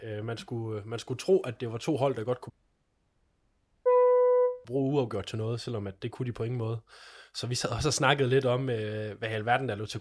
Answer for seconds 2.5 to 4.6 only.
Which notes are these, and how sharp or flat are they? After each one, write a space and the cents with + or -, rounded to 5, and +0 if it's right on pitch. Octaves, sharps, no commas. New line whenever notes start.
B4 +10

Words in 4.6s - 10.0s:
bruge uafgjort til noget, selvom at det kunne de på ingen måde. Så vi sad også og snakkede lidt om, øh, hvad i alverden der lå til